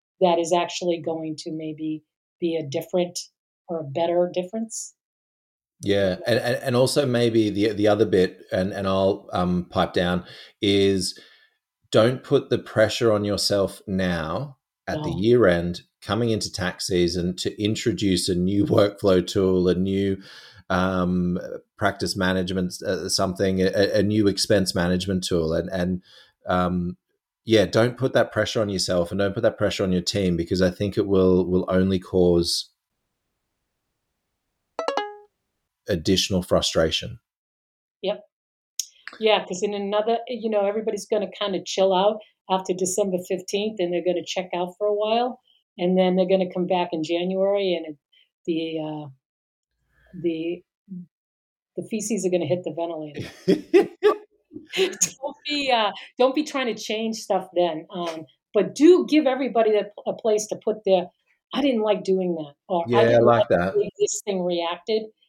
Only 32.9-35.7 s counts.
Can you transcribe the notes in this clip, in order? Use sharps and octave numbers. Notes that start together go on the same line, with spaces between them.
E5
C#5
G#4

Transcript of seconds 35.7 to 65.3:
additional frustration. Yep. Yeah, because in another, you know, everybody's going to kind of chill out after December 15th and they're going to check out for a while. And then they're going to come back in January and the uh, the the feces are going to hit the ventilator. don't be uh, don't be trying to change stuff then, um, but do give everybody a, a, place to put their. I didn't like doing that, or yeah, I, I like, like that. This thing reacted,